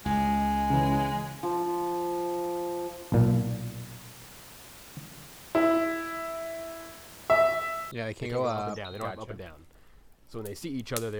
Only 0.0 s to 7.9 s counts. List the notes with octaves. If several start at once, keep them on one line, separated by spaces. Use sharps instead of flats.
C#2 G#3
C#3 E3
F3
B1 A#2
E4
E5